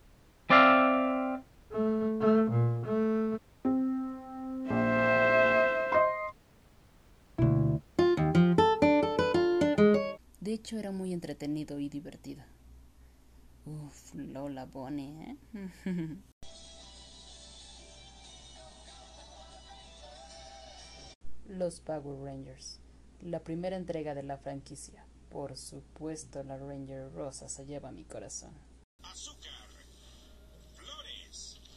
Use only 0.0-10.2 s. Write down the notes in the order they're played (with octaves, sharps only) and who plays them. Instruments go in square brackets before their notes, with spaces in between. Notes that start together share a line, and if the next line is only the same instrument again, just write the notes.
[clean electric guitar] C4 D5 E5 F5
[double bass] A3
A3
A#2
A3
[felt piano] C4
[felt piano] A#1 [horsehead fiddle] C5 E5
[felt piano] D#5 C6
[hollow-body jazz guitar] D2 E4 [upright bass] B2 A#3
[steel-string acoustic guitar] F4
D#2
F3
A4
D4
A4
B4
F4
D4
G#3
C#5